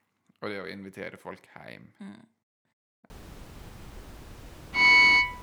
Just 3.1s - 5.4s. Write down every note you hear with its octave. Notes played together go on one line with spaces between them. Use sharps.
B5 C#7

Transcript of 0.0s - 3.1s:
og det å invitere folk hjem. Mm.